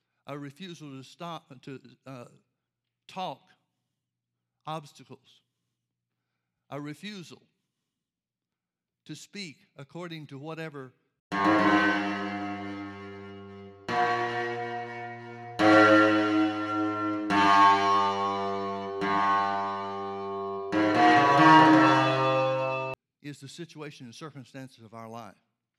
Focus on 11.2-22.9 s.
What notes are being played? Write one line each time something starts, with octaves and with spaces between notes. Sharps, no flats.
G2
G#2
G2
A#2
G#2
G2
G2
G#2
A#2
C#3
D#3
C3
C#3
C3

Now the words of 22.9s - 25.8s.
is the situation and circumstances of our life,